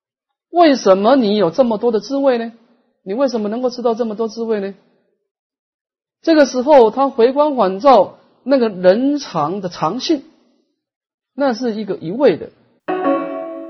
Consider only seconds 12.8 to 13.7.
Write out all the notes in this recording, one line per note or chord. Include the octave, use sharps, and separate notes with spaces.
D#4 F#4
C#4 E4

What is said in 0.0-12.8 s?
为什么你有这么多的滋味呢？你为什么能够吃到这么多滋味呢？”这个时候，他回光返照，那个人常的常性，那是一个一味的，